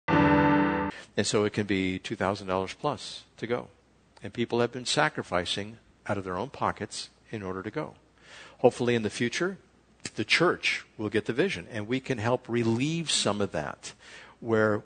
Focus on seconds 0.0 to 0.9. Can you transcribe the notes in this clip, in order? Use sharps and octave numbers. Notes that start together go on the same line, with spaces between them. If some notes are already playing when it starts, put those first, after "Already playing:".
E2 G2 D3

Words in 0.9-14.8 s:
And so it can be $2,000 plus to go. And people have been sacrificing out of their own pockets in order to go. Hopefully, in the future, the church will get the vision and we can help relieve some of that where